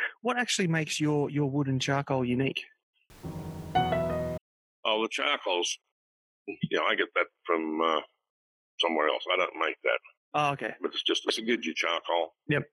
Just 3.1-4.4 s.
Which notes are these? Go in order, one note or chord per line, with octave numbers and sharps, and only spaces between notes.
F#1 E2 D#3 F#3
E2 B2 F#3 B3 F#5
E5
D#5